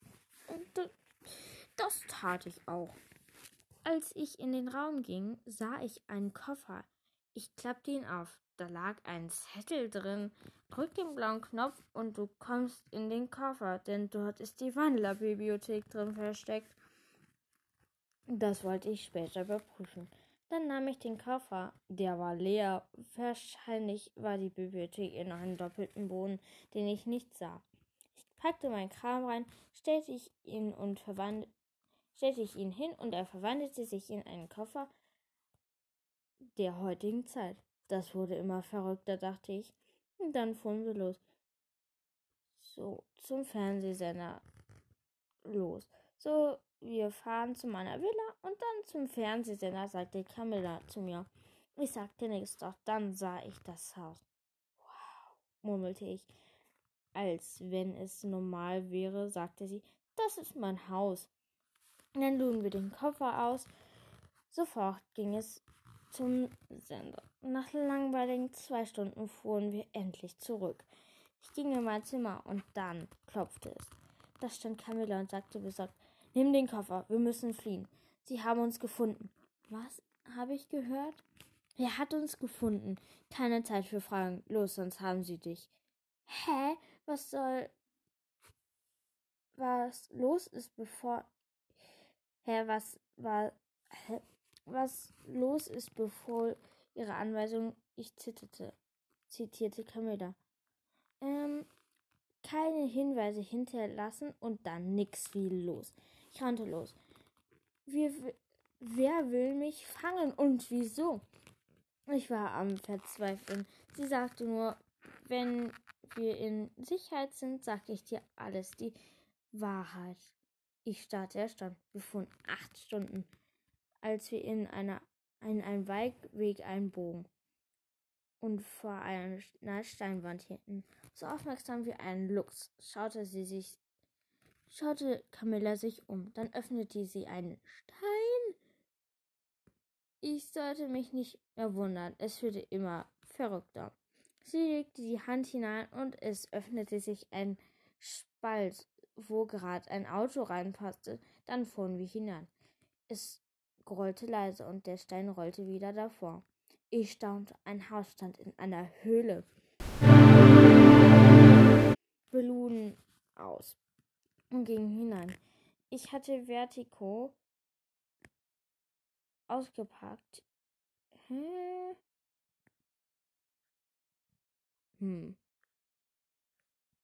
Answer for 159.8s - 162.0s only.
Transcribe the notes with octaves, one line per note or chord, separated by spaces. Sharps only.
A2 C3 D4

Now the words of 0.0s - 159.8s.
Und das tat ich auch. Als ich in den Raum ging, sah ich einen Koffer. Ich klappte ihn auf. Da lag ein Zettel drin. Drück den blauen Knopf und du kommst in den Koffer, denn dort ist die Wandlerbibliothek drin versteckt. Das wollte ich später überprüfen. Dann nahm ich den Koffer. Der war leer. Wahrscheinlich war die Bibliothek in einem doppelten Boden, den ich nicht sah. Ich packte meinen Kram rein, stellte ich ihn und verwandelte stellte ich ihn hin und er verwandelte sich in einen Koffer der heutigen Zeit. Das wurde immer verrückter, dachte ich. Und dann fuhren wir los. So, zum Fernsehsender los. So, wir fahren zu meiner Villa und dann zum Fernsehsender, sagte Camilla zu mir. Ich sagte nichts, doch dann sah ich das Haus. Wow, murmelte ich. Als wenn es normal wäre, sagte sie, das ist mein Haus. Dann luden wir den Koffer aus. Sofort ging es zum Sender. Nach langweiligen zwei Stunden fuhren wir endlich zurück. Ich ging in mein Zimmer und dann klopfte es. Da stand Camilla und sagte besorgt, Nimm den Koffer, wir müssen fliehen. Sie haben uns gefunden. Was habe ich gehört? Er hat uns gefunden. Keine Zeit für Fragen. Los, sonst haben sie dich. Hä? Was soll. Was los ist, bevor. Hä, was war. Hä? Was los ist, bevor ihre Anweisung. Ich zitterte. Zitierte Camilla. Ähm, keine Hinweise hinterlassen und dann nix wie los. Ich rannte los. Wir, wer will mich fangen und wieso? Ich war am Verzweifeln. Sie sagte nur, wenn wir in Sicherheit sind, sag ich dir alles, die Wahrheit. Ich starrte erstaunt. Wir fuhren acht Stunden, als wir in, einer, in einen Waldweg einbogen und vor einer Steinwand hielten. So aufmerksam wie ein Luchs schaute sie sich, schaute Camilla sich um. Dann öffnete sie einen Stein. Ich sollte mich nicht mehr wundern. Es wurde immer verrückter. Sie legte die Hand hinein und es öffnete sich ein Spalt, wo gerade ein Auto reinpasste. Dann fuhren wir hinein. Es grollte leise und der Stein rollte wieder davor. Ich staunte, ein Haus stand in einer Höhle.